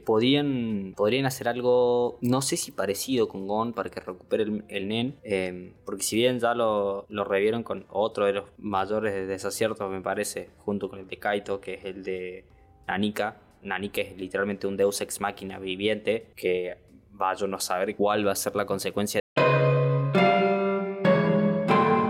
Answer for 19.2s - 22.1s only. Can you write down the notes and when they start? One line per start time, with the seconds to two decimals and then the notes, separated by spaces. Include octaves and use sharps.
19.37 C#3 B4 C5 D#5
20.15 G3 F5
21.05 G2 E3 G#3 C#5
21.68 G2 A#2 D#3 A4 G5 C6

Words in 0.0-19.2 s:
podrían, podrían hacer algo, no sé si parecido con Gon para que recupere el, Nen, eh, porque si bien ya lo, lo revieron con otro de los mayores desaciertos, me parece, junto con el de Kaito, que es el de Nanika, Nanika es literalmente un deus ex máquina viviente que vaya no saber cuál va a ser la consecuencia